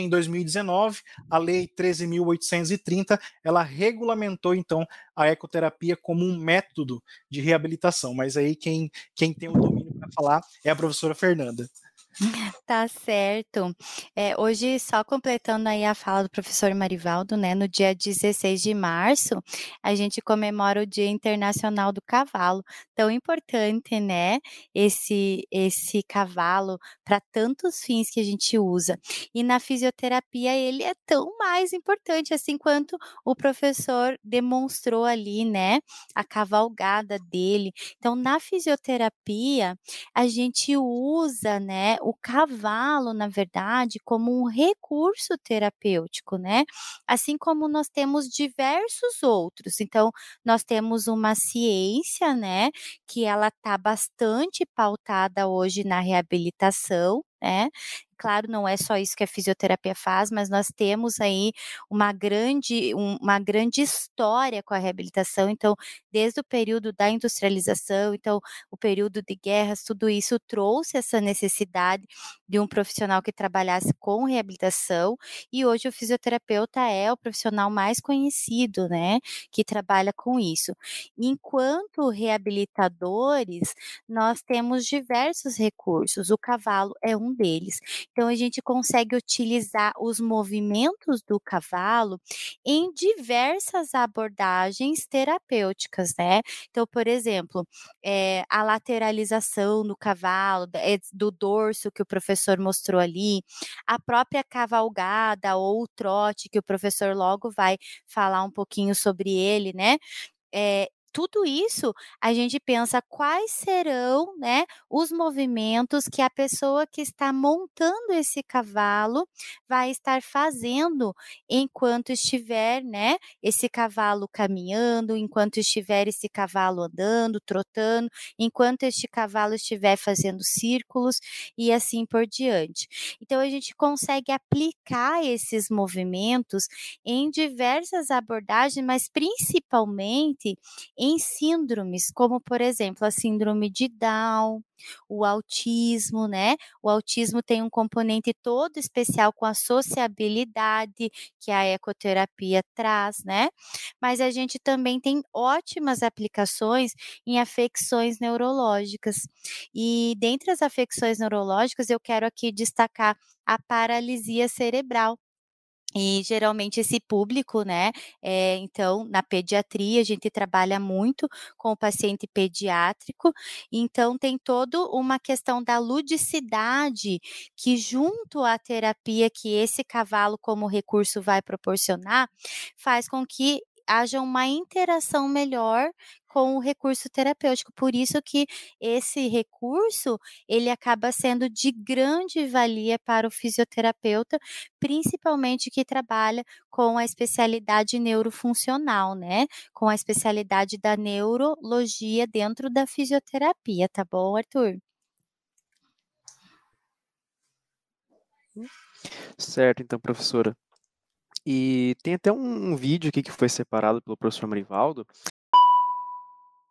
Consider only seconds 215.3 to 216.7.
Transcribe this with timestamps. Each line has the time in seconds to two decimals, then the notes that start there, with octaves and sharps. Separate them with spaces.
215.53 B5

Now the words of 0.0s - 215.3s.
em 2019, a Lei 13.830, ela regulamentou, então, a ecoterapia como um método de reabilitação, mas aí quem, quem tem o domínio para falar é a professora Fernanda. Tá certo. É, hoje, só completando aí a fala do professor Marivaldo, né, no dia 16 de março, a gente comemora o Dia Internacional do Cavalo. Tão importante, né, esse, esse cavalo para tantos fins que a gente usa. E na fisioterapia ele é tão mais importante, assim quanto o professor demonstrou ali, né, a cavalgada dele. Então, na fisioterapia, a gente usa, né, o cavalo, na verdade, como um recurso terapêutico, né? Assim como nós temos diversos outros. Então, nós temos uma ciência, né, que ela está bastante pautada hoje na reabilitação, né? Claro, não é só isso que a fisioterapia faz, mas nós temos aí uma grande, uma grande história com a reabilitação. Então, desde o período da industrialização, então o período de guerras, tudo isso trouxe essa necessidade de um profissional que trabalhasse com reabilitação. E hoje o fisioterapeuta é o profissional mais conhecido, né, que trabalha com isso. Enquanto reabilitadores, nós temos diversos recursos. O cavalo é um deles. Então a gente consegue utilizar os movimentos do cavalo em diversas abordagens terapêuticas, né? Então, por exemplo, é, a lateralização do cavalo, é, do dorso que o professor mostrou ali, a própria cavalgada ou o trote que o professor logo vai falar um pouquinho sobre ele, né? É, tudo isso a gente pensa quais serão, né, os movimentos que a pessoa que está montando esse cavalo vai estar fazendo enquanto estiver, né, esse cavalo caminhando, enquanto estiver esse cavalo andando, trotando, enquanto este cavalo estiver fazendo círculos e assim por diante. Então a gente consegue aplicar esses movimentos em diversas abordagens, mas principalmente em síndromes, como por exemplo a síndrome de Down, o autismo, né? O autismo tem um componente todo especial com a sociabilidade que a ecoterapia traz, né? Mas a gente também tem ótimas aplicações em afecções neurológicas. E dentre as afecções neurológicas, eu quero aqui destacar a paralisia cerebral, e geralmente esse público, né? É, então, na pediatria, a gente trabalha muito com o paciente pediátrico, então tem toda uma questão da ludicidade que, junto à terapia que esse cavalo, como recurso, vai proporcionar, faz com que haja uma interação melhor com o recurso terapêutico. Por isso que esse recurso, ele acaba sendo de grande valia para o fisioterapeuta, principalmente que trabalha com a especialidade neurofuncional, né? Com a especialidade da neurologia dentro da fisioterapia, tá bom, Arthur? Certo, então, professora. E tem até um, um, vídeo aqui que foi separado pelo professor Marivaldo,